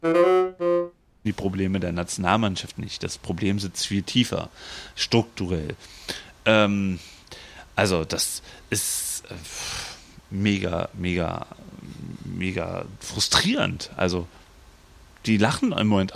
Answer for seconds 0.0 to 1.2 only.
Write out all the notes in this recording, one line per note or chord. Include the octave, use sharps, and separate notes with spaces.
E3
F3
F#3
F3